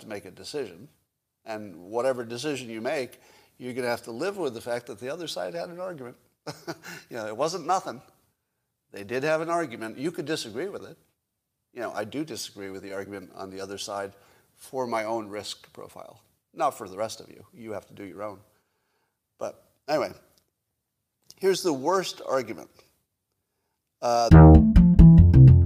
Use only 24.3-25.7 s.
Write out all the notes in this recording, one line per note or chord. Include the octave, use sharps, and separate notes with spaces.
D#2
A3
F3
E3
F2
C2
F2